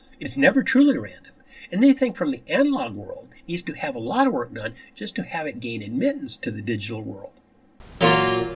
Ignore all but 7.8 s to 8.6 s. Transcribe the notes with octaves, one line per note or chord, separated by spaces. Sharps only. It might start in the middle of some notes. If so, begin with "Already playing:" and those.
A#2 F#3 A#3 F4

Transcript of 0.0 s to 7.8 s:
It's never truly random. And anything from the analog world needs to have a lot of work done just to have it gain admittance to the digital world.